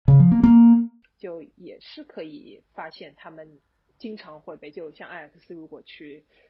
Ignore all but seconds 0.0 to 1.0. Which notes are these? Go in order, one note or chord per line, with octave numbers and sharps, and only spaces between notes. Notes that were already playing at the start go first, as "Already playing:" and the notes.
C#3
F3
A#3
A#3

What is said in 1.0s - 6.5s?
就也是可以发现他们。经常会被就像艾克斯如果去，